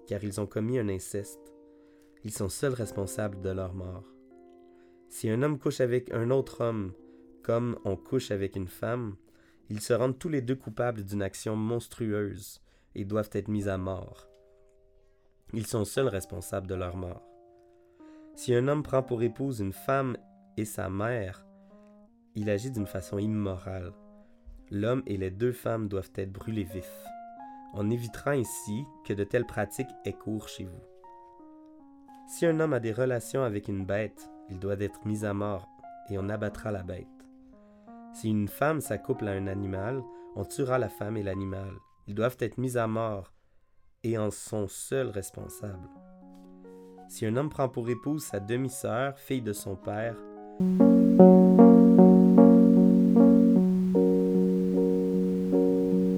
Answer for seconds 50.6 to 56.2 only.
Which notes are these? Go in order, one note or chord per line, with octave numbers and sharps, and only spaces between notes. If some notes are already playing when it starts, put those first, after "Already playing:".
Already playing: F#3
A#3 C#4
F#3
A#3 C#4
F#3
A#3 C#4
F#3
A#3 C#4
F#3
C#4 F#4 A#4
F#3
C#4 F#4 A#4
F#3
C#4 F#4 A#4
F#3